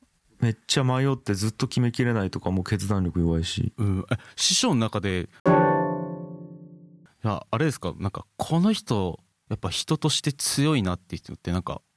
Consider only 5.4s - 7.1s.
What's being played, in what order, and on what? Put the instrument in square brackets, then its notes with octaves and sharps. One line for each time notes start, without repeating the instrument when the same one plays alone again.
[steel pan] D3 E3 F3 D4 G4 C#5